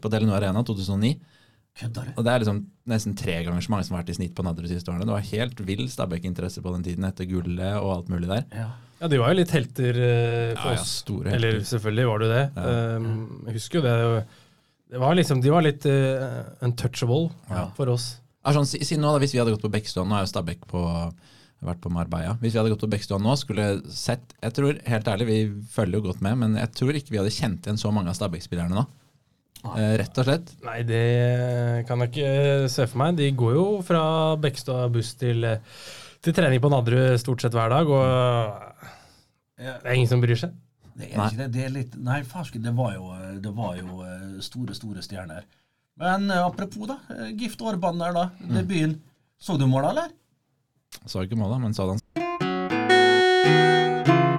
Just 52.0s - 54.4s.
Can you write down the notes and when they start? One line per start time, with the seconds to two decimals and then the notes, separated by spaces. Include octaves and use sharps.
52.16 E4 F4
52.41 F#3 C#4
52.70 A2 B3
52.90 F#4
53.44 D#3 B3 G4
54.05 C#3 E3 F4